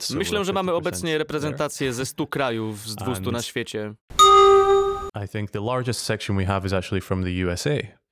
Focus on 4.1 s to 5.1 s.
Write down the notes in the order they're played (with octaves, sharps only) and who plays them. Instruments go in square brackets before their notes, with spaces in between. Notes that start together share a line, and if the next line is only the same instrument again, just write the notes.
[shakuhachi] G4 [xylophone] D#6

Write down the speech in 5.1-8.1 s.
I think the largest section we have is actually from the USA.